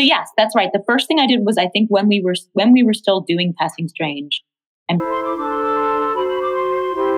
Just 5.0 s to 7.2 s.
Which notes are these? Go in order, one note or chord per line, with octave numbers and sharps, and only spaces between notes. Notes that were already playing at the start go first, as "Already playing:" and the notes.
Already playing: E4 A4 C5
C6
D6
D4 A4 C5 D6
C6
D6
C6
F#4 C5 B5
B5
D6
C6
E4 G4 C5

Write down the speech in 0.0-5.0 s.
yes, that's right. The first thing I did was I think when we were when we were still doing Passing Strange. I'm